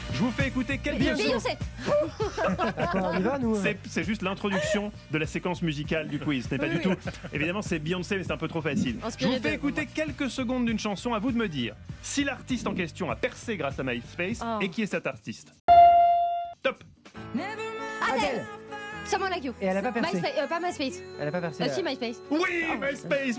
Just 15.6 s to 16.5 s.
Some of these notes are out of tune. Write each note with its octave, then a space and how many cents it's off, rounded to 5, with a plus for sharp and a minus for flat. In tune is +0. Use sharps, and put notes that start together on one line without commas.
F5 -15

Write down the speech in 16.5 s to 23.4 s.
Top. Adèle. Someone like you. Et elle a pas percé. MySpace, euh, pas MySpace. Elle a pas percé. Euh, si, MySpace. Oui, MySpace.